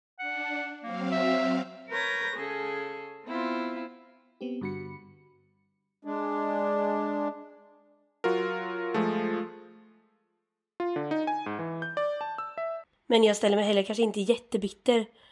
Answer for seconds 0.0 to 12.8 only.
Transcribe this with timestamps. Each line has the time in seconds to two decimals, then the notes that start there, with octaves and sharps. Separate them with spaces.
0.20 D4 F#5
0.83 F#3 A#3 C4 F5
1.12 E5
1.90 A#4 B4 C#5 G6 A#6
2.35 C#3 G#4 A4
3.25 B3 C4 E4 F4
4.41 B3 C4 G4
4.61 G2 D3 F#4 B5 C#7
6.05 G#3 D4
8.24 F#3 F4 F#4 A#4
8.94 F3 G#3 A3
10.80 F4
10.96 D3
11.11 D#4
11.27 G#5
11.46 G#2
11.59 E3
11.82 G6
11.97 D5
12.21 A5
12.38 E6
12.58 E5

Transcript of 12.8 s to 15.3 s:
Men jag ställer mig heller kanske inte jättebitter